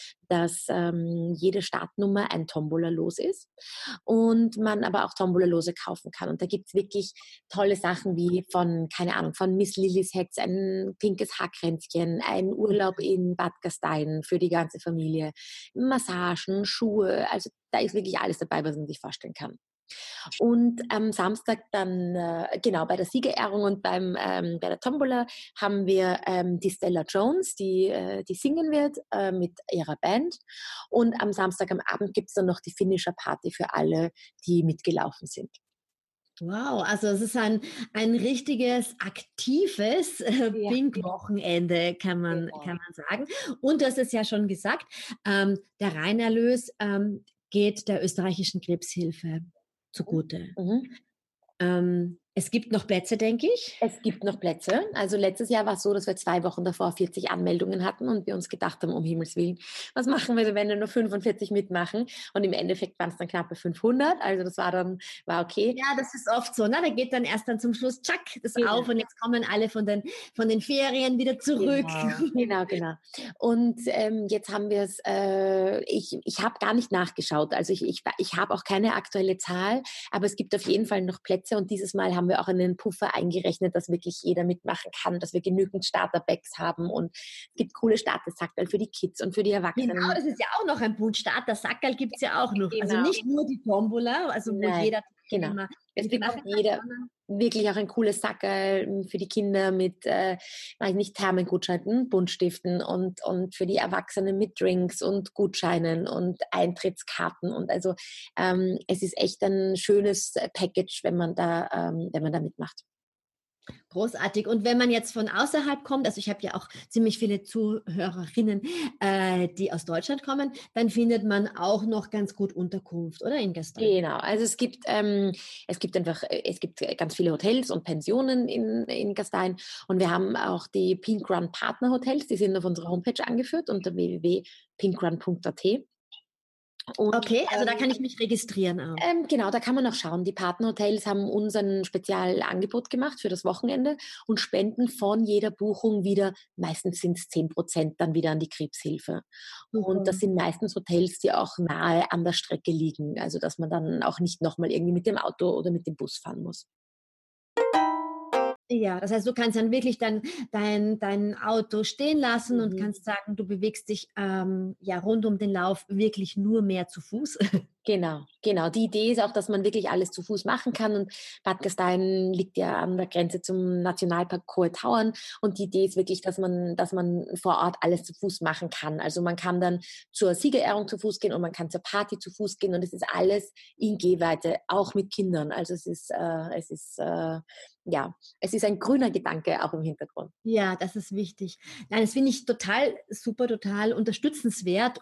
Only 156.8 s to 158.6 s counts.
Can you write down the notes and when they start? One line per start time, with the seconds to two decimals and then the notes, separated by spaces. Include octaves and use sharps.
157.57 A#4 C5
157.73 D#4 E4 G5 B5
158.33 A#3 C4 G4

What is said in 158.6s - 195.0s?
Ja, das heißt, du kannst dann wirklich dann dein, dein Auto stehen lassen mhm. und kannst sagen, du bewegst dich ähm, ja rund um den Lauf wirklich nur mehr zu Fuß. Genau, genau. Die Idee ist auch, dass man wirklich alles zu Fuß machen kann. Und Bad Gastein liegt ja an der Grenze zum Nationalpark Hohe Tauern. Und die Idee ist wirklich, dass man, dass man vor Ort alles zu Fuß machen kann. Also man kann dann zur Siegerehrung zu Fuß gehen und man kann zur Party zu Fuß gehen. Und es ist alles in Gehweite, auch mit Kindern. Also es ist, äh, es ist, äh, ja, es ist ein grüner Gedanke auch im Hintergrund. Ja, das ist wichtig. Nein, das finde ich total super, total unterstützenswert.